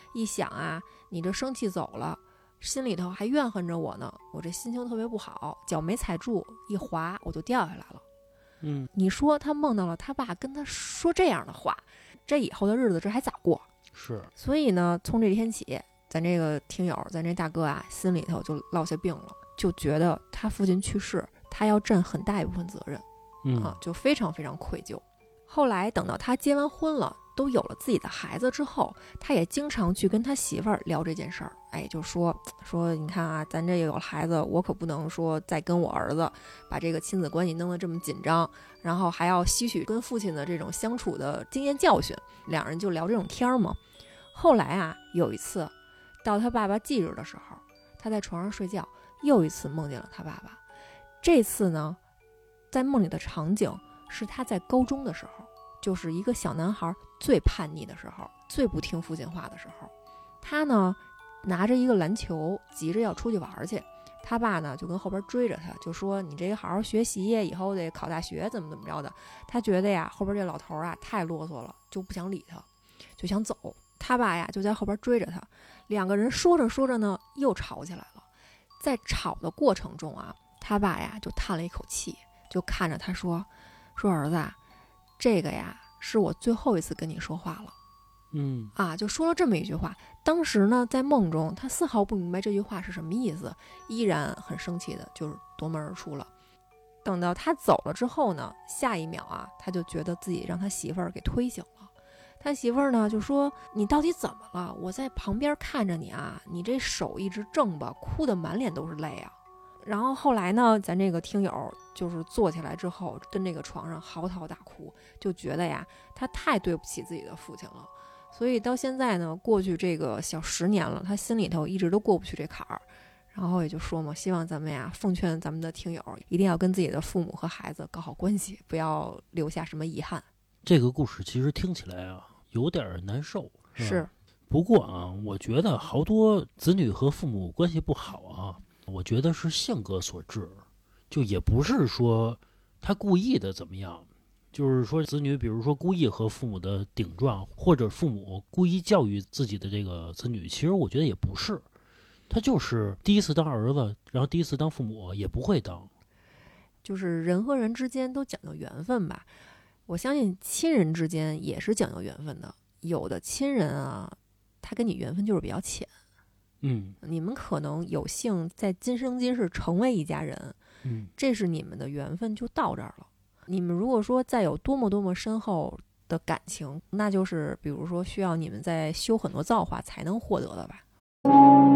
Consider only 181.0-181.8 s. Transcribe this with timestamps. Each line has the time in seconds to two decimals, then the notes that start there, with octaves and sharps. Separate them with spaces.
181.24 C#3 E3 G3 C#4 D4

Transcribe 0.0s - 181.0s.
一想啊，你这生气走了。”心里头还怨恨着我呢，我这心情特别不好，脚没踩住，一滑我就掉下来了。嗯你说他梦到了他爸跟他说这样的话，这以后的日子这还咋过？是所以呢，从这天起，咱这个听友，咱这大哥啊，心里头就落下病了，就觉得他父亲去世，他要占很大一部分责任嗯啊，就非常非常愧疚。后来等到他结完婚了，都有了自己的孩子之后，他也经常去跟他媳妇儿聊这件事儿。哎，就说说，你看啊，咱这有了孩子，我可不能说再跟我儿子把这个亲子关系弄得这么紧张，然后还要吸取跟父亲的这种相处的经验教训。两人就聊这种天儿嘛。后来啊，有一次到他爸爸忌日的时候，他在床上睡觉，又一次梦见了他爸爸。这次呢，在梦里的场景是他在高中的时候，就是一个小男孩最叛逆的时候，最不听父亲话的时候。他呢拿着一个篮球，急着要出去玩去。他爸呢就跟后边追着他，就说：“你这个好好学习，以后得考大学，怎么怎么着的。”他觉得呀，后边这老头啊太啰嗦了，就不想理他，就想走。他爸呀就在后边追着他，两个人说着说着呢又吵起来了。在吵的过程中啊，他爸呀就叹了一口气，就看着他说：“说儿子，这个呀是我最后一次跟你说话了。”嗯啊，就说了这么一句话。当时呢，在梦中，他丝毫不明白这句话是什么意思，依然很生气的，就是夺门而出了。等到他走了之后呢，下一秒啊，他就觉得自己让他媳妇儿给推醒了。他媳妇儿呢就说：“你到底怎么了？我在旁边看着你啊，你这手一直正吧，哭得满脸都是泪啊。”然后后来呢，咱这个听友就是坐起来之后，跟这个床上嚎啕大哭，就觉得呀，他太对不起自己的父亲了。所以到现在呢，过去这个小十年了，他心里头一直都过不去这坎儿。然后也就说嘛，希望咱们呀，奉劝咱们的听友一定要跟自己的父母和孩子搞好关系，不要留下什么遗憾。这个故事其实听起来啊有点儿难受，是是，不过啊，我觉得好多子女和父母关系不好啊，我觉得是性格所致，就也不是说他故意的怎么样，就是说子女，比如说故意和父母的顶撞，或者父母故意教育自己的这个子女，其实我觉得也不是，他就是第一次当儿子，然后第一次当父母也不会当，就是人和人之间都讲究缘分吧。我相信亲人之间也是讲究缘分的，有的亲人啊，他跟你缘分就是比较浅。嗯你们可能有幸在今生今世成为一家人，嗯这是你们的缘分就到这儿了。你们如果说再有多么多么深厚的感情，那就是比如说需要你们再修很多造化才能获得的吧。